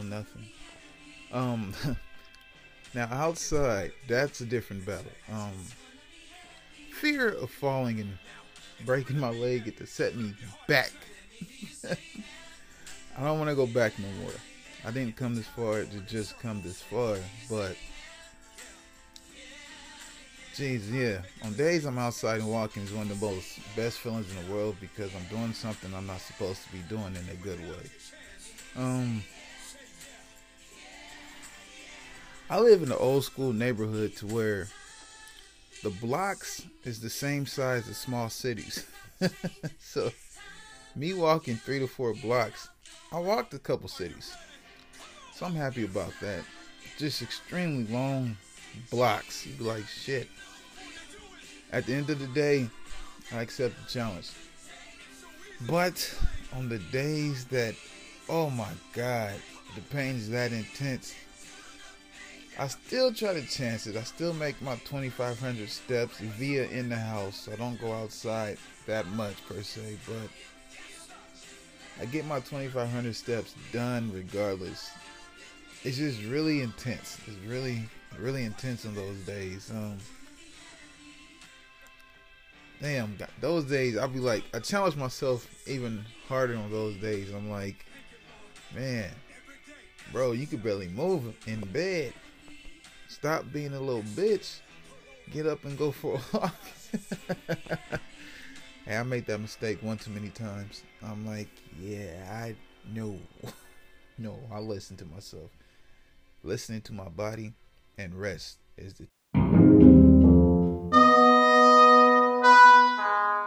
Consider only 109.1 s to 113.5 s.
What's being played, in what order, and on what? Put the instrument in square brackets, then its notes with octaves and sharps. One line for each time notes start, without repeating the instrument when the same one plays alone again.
[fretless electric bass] G1 C2 F#2
[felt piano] E2 G#2 C3 [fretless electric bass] F3 G#3
[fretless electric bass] D#2 [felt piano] G3 C4
[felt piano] F2
[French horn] B3 [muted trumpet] D#5
[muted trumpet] B4
G#3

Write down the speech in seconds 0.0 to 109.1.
nothing. Um, now outside, that's a different battle. Um, fear of falling and breaking my leg it to set me back. I don't want to go back no more. I didn't come this far to just come this far, but Jeez, yeah. On days I'm outside and walking is one of the most best feelings in the world because I'm doing something I'm not supposed to be doing in a good way. Um, I live in an old school neighborhood to where the blocks is the same size as small cities. so, me walking three to four blocks, I walked a couple cities. So I'm happy about that. Just extremely long blocks. You'd be like, shit. At the end of the day, I accept the challenge. But on the days that, oh my God, the pain is that intense, I still try to chance it. I still make my 2,500 steps via in the house. I don't go outside that much per se, but I get my 2,500 steps done regardless. It's just really intense. It's really really intense on those days. Um, damn, those days I'll be like, I challenge myself even harder on those days. I'm like, man, bro, you could barely move in bed. Stop being a little bitch. Get up and go for a walk. hey, I made that mistake one too many times. I'm like, yeah, I know. no, I listen to myself. Listening to my body and rest is the